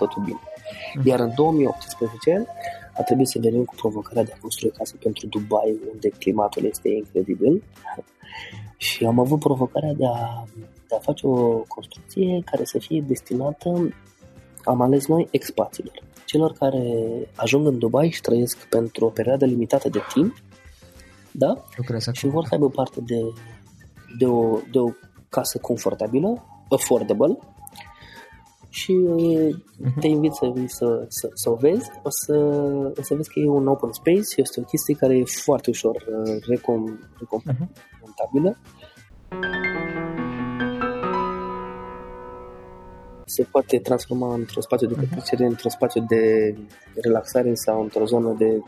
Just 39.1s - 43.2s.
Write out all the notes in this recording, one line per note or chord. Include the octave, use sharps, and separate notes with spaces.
F#3
G6
F#3 A6
C7
E3
E3
B2
B2
B3 G6
B3 E6
F#3 D#6
B5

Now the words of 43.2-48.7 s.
Se poate transforma într-un spațiu de petrecere, uh-huh. într-un spațiu de relaxare sau într-o zonă de,